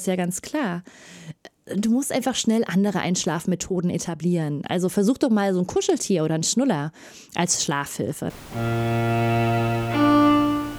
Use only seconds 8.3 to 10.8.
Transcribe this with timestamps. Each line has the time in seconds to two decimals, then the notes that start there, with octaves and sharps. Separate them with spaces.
8.53 A#2
9.91 D4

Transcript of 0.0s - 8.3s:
ist ja ganz klar. Du musst einfach schnell andere Einschlafmethoden etablieren. Also versuch doch mal so ein Kuscheltier oder ein Schnuller als Schlafhilfe.